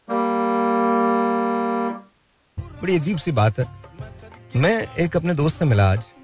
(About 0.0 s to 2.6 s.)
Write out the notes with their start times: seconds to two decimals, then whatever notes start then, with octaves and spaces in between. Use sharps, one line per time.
0.09 G3 A#3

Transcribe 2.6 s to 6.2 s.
बड़ी अजीब सी बात है। मैं एक अपने दोस्त से मिला आज।